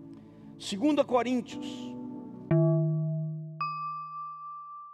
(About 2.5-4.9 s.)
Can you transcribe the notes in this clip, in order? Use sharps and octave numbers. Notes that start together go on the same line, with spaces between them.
D#3
D6